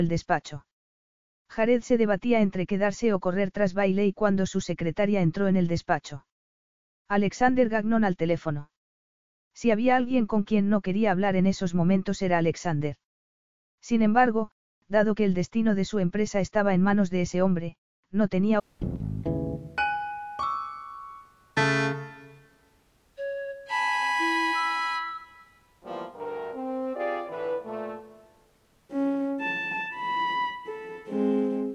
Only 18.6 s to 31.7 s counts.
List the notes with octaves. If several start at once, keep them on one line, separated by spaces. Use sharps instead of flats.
D#1 B1 F2
G#1
A1 D#2 C#3 E3
G#5 F#6 D#7
C#6 D6 E6
C#3 A3 A5 A6 B6
C#5
G#5 A5 B5
E4
E6
E3 F3 G3 A#3 B3 F4
D2 G2 A#4
C4
F4 G4 G#4 D5
A2 D3 E3 B4
A#2 A3
C#4
A5
B5
A4
G#3 C4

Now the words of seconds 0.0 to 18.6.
el despacho. Jared se debatía entre quedarse o correr tras Bailey cuando su secretaria entró en el despacho. Alexander Gagnon al teléfono. Si había alguien con quien no quería hablar en esos momentos era Alexander. Sin embargo, dado que el destino de su empresa estaba en manos de ese hombre, no tenía